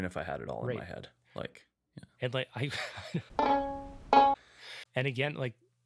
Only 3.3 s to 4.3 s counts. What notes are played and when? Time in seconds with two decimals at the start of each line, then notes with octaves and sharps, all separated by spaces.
3.39 D4
3.46 C#4
4.13 C#4